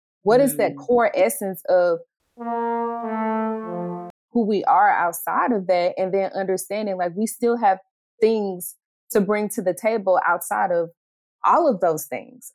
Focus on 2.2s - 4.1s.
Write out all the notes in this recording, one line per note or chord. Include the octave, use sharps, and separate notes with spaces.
A#3
A3
F3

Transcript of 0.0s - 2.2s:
What mm. is that mm. core essence of